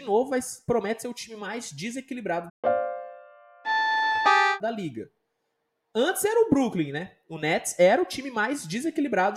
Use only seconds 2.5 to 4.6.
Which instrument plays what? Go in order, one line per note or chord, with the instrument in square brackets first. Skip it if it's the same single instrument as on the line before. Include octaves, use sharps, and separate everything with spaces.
[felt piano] C5 D5 F5
[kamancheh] A5
[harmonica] G4 [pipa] G#4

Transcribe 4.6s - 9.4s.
da liga. Antes era o Brooklyn, né? O Nets era o time mais desequilibrado